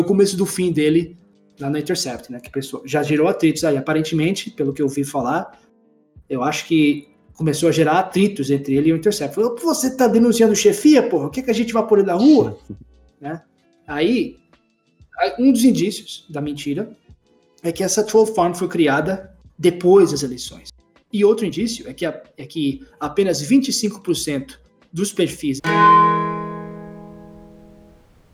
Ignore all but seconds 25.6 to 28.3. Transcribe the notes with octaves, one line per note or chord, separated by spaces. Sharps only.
E3 G#3 A#4